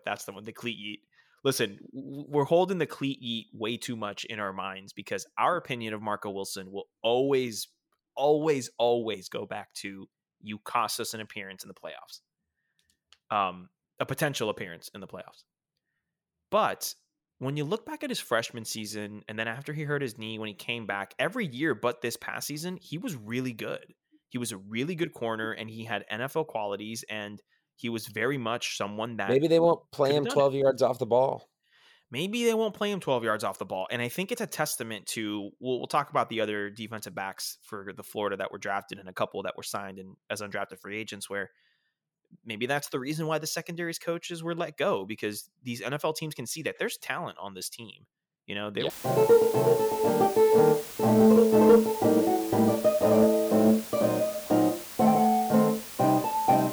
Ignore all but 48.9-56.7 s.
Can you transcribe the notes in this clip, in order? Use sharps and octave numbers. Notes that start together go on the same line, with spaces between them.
C3 D#3 F#3 G4
A4
A#4
A#4
C3 D#3 F#3 A4
A#4
A4
A4
D#3 G3 A#3 D4 A4
G4
A4
D#3 G3 A#3 D4
A4
A#2 A3 D#4 G4
G4
C5
A#4
A#2 A3 D#4 A4
C5
A#4
A4
A2 G3 A#3 D#4 G4
F#4
A2 G3 A#3 D#4 G4
D5
D#5
A2 F#3 A3 C4 D#4 D#5
D5
D#5
A2 F#3 A3 C4 D#4
D5
A#2 F#3 C4 D#4 D#5
A#2 F#3 C4 D#4
D#3 A3 C4 F#5
G5
F#5
D#3 A3 C4
C3 G3 C4 D#4 G5
A5
C3 G3 C4 D#4 G5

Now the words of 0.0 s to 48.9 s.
That's the one, the cleat yeet. Listen, we're holding the cleat yeet way too much in our minds because our opinion of Marco Wilson will always always, always go back to you cost us an appearance in the playoffs, um, a potential appearance in the playoffs. But when you look back at his freshman season and then after he hurt his knee when he came back every year but this past season he was really good he was a really good corner and he had nfl qualities and he was very much someone that maybe they won't play him 12 it. yards off the ball maybe they won't play him 12 yards off the ball. And I think it's a testament to, we'll, we'll talk about the other defensive backs for the Florida that were drafted and a couple that were signed and as undrafted free agents where maybe that's the reason why the secondaries coaches were let go because these NFL teams can see that there's talent on this team. You know, there yeah.